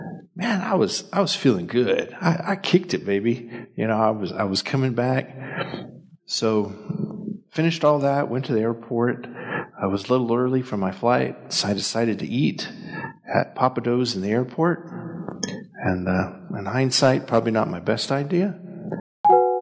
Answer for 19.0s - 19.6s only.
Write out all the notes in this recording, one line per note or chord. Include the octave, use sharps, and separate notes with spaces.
G#5
F#4 B4 F#5